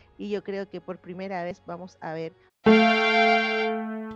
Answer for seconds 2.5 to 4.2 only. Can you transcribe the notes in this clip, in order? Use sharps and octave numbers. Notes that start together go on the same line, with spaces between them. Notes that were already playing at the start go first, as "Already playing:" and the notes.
A3 F5 G5